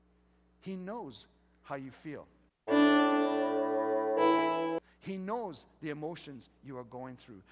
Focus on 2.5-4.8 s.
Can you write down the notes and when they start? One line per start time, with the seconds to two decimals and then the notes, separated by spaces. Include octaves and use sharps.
2.68 A2 D4
4.18 E3 E4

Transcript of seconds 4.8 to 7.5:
He knows the emotions you are going through.